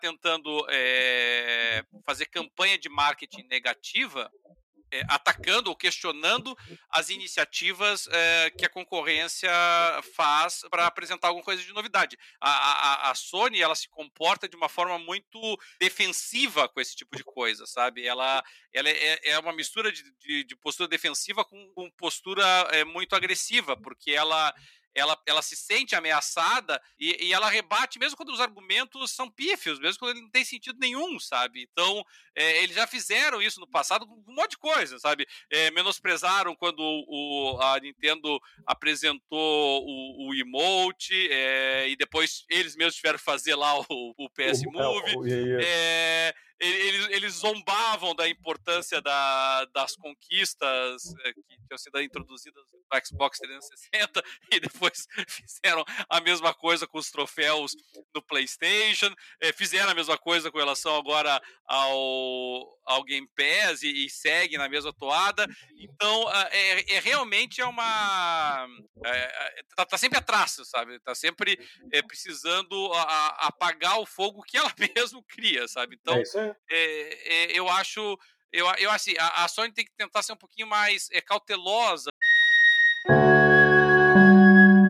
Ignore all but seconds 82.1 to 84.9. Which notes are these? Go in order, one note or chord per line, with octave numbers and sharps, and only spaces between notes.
A#6
D2 F#4 G#6
G3 G#6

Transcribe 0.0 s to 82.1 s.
tentando é, fazer campanha de marketing negativa é, atacando ou questionando as iniciativas é, que a concorrência faz para apresentar alguma coisa de novidade. A, a, a, Sony ela se comporta de uma forma muito defensiva com esse tipo de coisa, sabe? Ela, ela é, é uma mistura de, de, de postura defensiva com, com postura é, muito agressiva, porque ela ela, ela se sente ameaçada e, e, ela rebate mesmo quando os argumentos são pífios, mesmo quando ele não tem sentido nenhum, sabe? Então, é, eles já fizeram isso no passado com um monte de coisa, sabe? É, menosprezaram quando o, a Nintendo apresentou o, o emote é, e depois eles mesmos tiveram que fazer lá o, o PS Move. É, eles, eles zombavam da importância da, das conquistas é, que tinham sido introduzidas no Xbox 360 e depois fizeram a mesma coisa com os troféus no PlayStation, é, fizeram a mesma coisa com relação agora ao, ao Game Pass e, e seguem na mesma toada. Então, é, é realmente é uma. É, tá, tá, sempre atrás, sabe? Tá sempre é, precisando a, a apagar o fogo que ela mesmo cria, sabe? Então, é é, é, eu acho eu, eu assim, a, a, Sony tem que tentar ser um pouquinho mais é, cautelosa